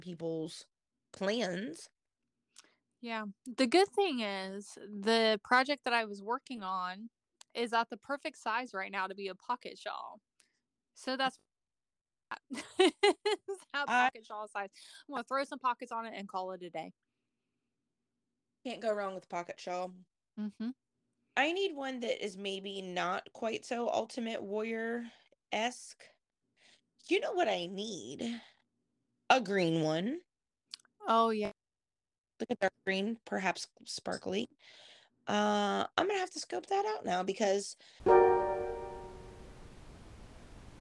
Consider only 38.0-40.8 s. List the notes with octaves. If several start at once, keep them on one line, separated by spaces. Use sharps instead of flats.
F#4 G4 A#4 D5 G5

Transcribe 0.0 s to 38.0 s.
people's plans. Yeah. The good thing is the project that I was working on is at the perfect size right now to be a pocket shawl. So that's it's how I- pocket shawl size. I'm gonna throw some pockets on it and call it a day. Can't go wrong with pocket shawl. Mm-hmm. I need one that is maybe not quite so ultimate warrior esque. You know what I need? A green one. Oh yeah. Look at dark green, perhaps sparkly. Uh, I'm gonna have to scope that out now because